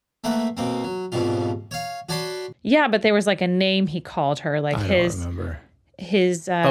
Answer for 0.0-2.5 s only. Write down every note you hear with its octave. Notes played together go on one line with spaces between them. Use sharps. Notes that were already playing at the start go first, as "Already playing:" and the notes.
A3 A#3 B4 F#5
B2 A#3 C4
F#3
F2 G#2 B2 G3 F4
C#5 F5
F#4 C#5 D5 A5 B5 C6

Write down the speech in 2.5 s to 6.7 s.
Yeah, but there was like a name he called her, like I his don't remember. his uh,